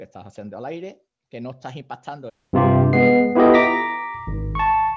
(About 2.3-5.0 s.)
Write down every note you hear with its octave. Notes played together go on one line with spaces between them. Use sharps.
G2 C3 F4 G4
G#3 B3 C7
B3 E4 F4 G4 A4 D#5
A#5 D6 A#6 B6
G#1
A5 C#6